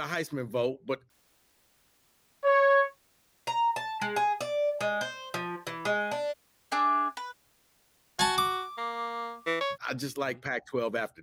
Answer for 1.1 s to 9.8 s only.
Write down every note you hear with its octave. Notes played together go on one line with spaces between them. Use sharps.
C#5
A#5
A5
G#3
G#4
D5
G#3
C5
F3
E3
G#3
D4
D4 G#4 E5
B4
F#4 G#5 A5
D6
A#3
E3
C#5